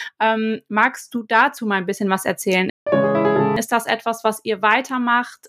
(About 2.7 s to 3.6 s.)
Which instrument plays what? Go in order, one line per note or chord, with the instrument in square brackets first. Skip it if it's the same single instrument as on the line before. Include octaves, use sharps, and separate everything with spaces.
[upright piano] D5
C#3 E3 G#3 C#5
G#4
E4
G#4
C#3 E3 G#3 A4